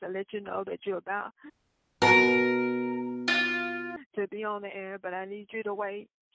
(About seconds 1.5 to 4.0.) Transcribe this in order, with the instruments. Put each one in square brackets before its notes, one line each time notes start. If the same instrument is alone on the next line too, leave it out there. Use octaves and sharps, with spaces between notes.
[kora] B2 [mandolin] A#4
[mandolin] F4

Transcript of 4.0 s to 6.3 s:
to be on the air. But I need you to wait